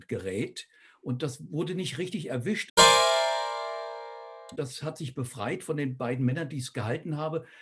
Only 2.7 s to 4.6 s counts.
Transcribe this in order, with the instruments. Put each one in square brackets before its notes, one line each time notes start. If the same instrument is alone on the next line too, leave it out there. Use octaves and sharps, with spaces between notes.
[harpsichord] A#4 C5 D5 E5 G#5 B5